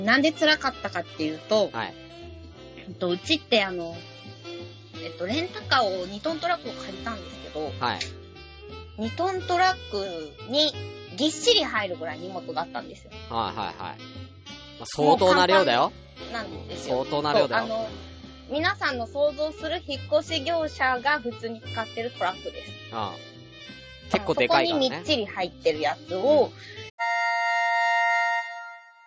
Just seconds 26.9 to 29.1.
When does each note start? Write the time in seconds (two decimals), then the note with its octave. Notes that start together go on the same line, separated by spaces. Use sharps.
27.00 F5 A#5